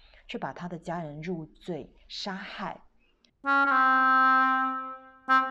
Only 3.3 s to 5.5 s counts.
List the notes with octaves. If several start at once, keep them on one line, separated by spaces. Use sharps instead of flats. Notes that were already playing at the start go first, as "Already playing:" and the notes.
C#4
C#4
C4
C4